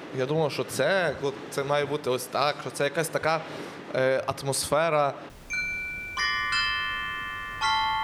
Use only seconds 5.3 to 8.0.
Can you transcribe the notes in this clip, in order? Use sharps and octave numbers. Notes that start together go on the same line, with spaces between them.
F#6 D7
C6 D6 F#6 A6 A#6 C7
C6 F6 F#6 A6 E7 G7
A5 C#6 F6 B6 C7 G7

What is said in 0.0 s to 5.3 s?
Я думав, що це, це має бути ось так, що це якась така атмосфера